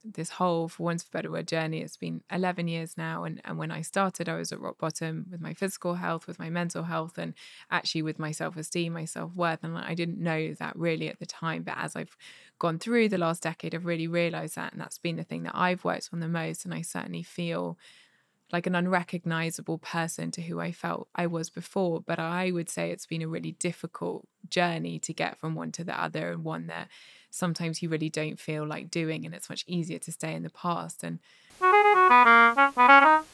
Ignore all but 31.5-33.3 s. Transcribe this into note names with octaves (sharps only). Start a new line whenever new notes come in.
F#4
G#4
G#4
F#4
B3
A#3
C#4
B3
C#4
C#4
D#4